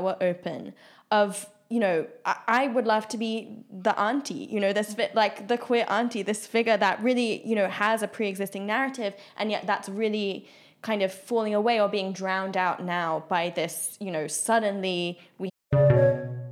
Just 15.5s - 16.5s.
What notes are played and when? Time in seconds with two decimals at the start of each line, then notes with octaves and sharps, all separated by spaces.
15.73 C#3 D5
15.90 B2 C#5